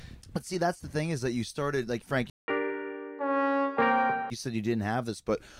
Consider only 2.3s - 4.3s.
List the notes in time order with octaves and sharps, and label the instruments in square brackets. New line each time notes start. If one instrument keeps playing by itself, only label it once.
[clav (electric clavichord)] D4 G4 A#4
[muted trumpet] C#4
[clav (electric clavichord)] A#3 C4 A#4 [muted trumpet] G5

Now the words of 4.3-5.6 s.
You said you didn't have this, but